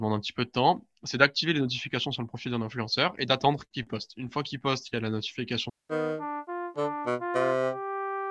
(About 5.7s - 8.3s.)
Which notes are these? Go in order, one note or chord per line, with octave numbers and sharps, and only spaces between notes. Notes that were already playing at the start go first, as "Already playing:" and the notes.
D#3 B3
D4
F4
D3 D4
B2
F4
C3
G4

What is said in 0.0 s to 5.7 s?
demande un petit peu de temps, c'est d'activer les notifications sur le profil d'un influenceur et d'attendre qu'il poste. Une fois qu'il poste, il y a la notification